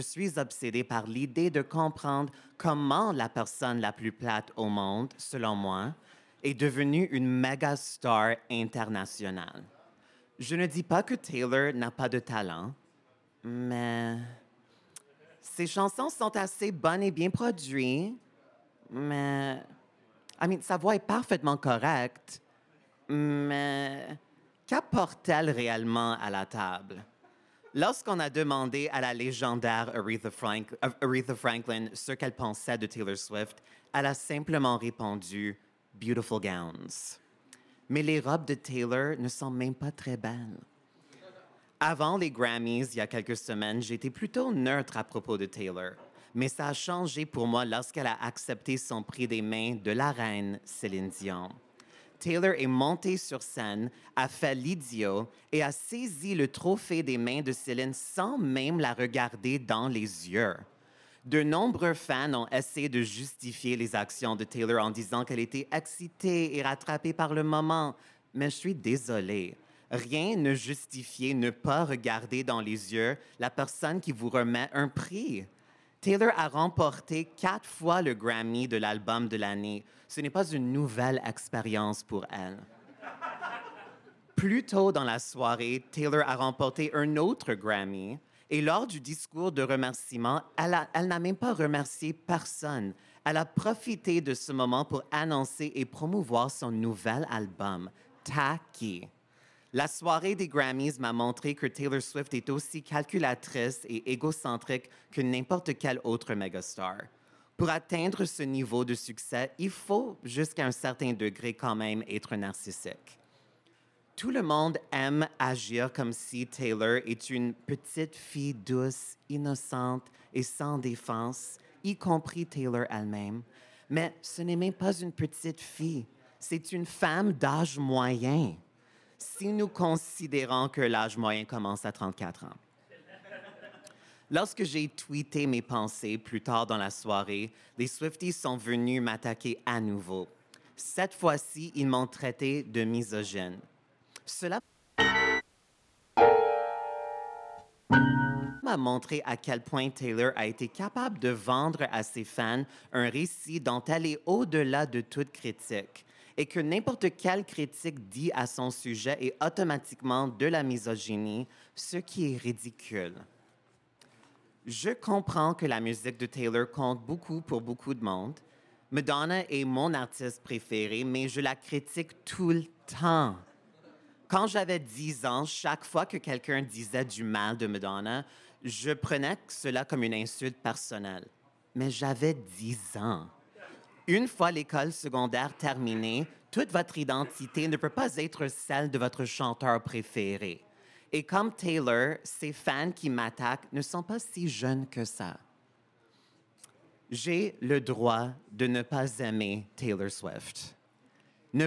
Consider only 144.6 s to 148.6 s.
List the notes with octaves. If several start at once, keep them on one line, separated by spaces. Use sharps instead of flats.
C2 A4 A#6 F#7
B6
A4 A#4 D5 F5 G5 G#5
B1 C#3 A#5 F#6 G6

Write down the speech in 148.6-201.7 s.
m'a montré à quel point Taylor a été capable de vendre à ses fans un récit dont elle est au-delà de toute critique et que n'importe quelle critique dit à son sujet est automatiquement de la misogynie, ce qui est ridicule. Je comprends que la musique de Taylor compte beaucoup pour beaucoup de monde. Madonna est mon artiste préféré, mais je la critique tout le temps. Quand j'avais 10 ans, chaque fois que quelqu'un disait du mal de Madonna, je prenais cela comme une insulte personnelle. Mais j'avais 10 ans. Une fois l'école secondaire terminée, toute votre identité ne peut pas être celle de votre chanteur préféré. Et comme Taylor, ces fans qui m'attaquent ne sont pas si jeunes que ça. J'ai le droit de ne pas aimer Taylor Swift. Ne